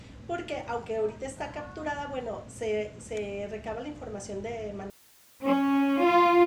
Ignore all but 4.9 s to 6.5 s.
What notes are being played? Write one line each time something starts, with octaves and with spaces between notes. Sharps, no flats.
C#4
F4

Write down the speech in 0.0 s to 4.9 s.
porque aunque ahorita está capturada, bueno, se, recaba la información de